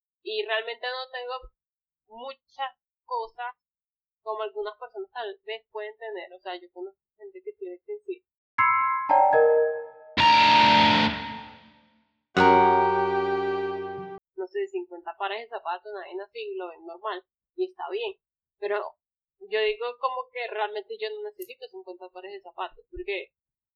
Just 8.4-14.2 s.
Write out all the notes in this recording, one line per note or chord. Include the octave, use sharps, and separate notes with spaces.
B5 C6 E6 G#6 C7 C#7
C#5 D5 F#5 G5 A5 A#5
A#4 D#5 G#6
D2 A#5
F#2 G4 A#4 C#5 F#5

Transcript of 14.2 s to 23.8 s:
no sé, 50 pares de zapatos, nadie así y lo ven normal y está bien. Pero yo digo como que realmente yo no necesito 50 pares de zapatos porque